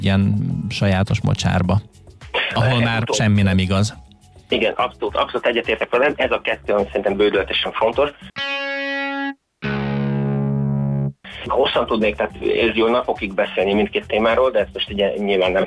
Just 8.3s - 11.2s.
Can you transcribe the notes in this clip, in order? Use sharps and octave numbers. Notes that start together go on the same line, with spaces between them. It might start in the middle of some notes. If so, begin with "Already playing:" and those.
C#4
C#2